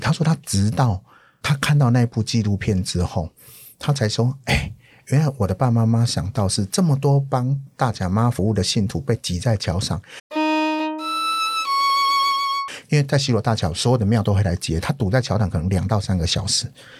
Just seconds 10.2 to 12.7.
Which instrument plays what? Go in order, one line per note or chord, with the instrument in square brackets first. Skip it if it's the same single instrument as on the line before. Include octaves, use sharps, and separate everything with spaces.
[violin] D#4
E6
C#6